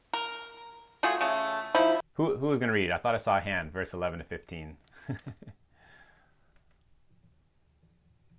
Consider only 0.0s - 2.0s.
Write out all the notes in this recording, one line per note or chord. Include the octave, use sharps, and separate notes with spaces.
A#4
A3 F4 F#4 G#4
C#3 A3
F3 D#4 E4